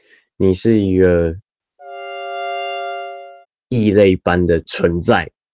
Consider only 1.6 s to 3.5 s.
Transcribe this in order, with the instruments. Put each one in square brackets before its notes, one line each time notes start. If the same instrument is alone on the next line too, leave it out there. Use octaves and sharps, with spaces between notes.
[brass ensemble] G4 C#5 F5